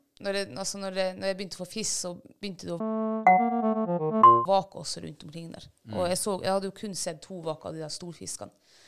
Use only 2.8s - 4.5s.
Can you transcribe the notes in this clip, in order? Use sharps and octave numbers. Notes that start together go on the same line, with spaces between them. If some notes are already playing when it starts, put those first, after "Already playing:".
Already playing: A3
F#3 F#5
A#3
A#3
A3
A3
F3
D#3
A3
A#2 C6